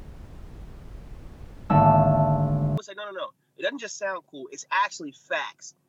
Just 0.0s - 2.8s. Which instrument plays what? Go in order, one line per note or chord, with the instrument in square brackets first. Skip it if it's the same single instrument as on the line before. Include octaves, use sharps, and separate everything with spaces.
[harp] G#1 D3 A3 A#3 E6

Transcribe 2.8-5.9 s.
It's like, no, no, no. It doesn't just sound cool. It's actually facts.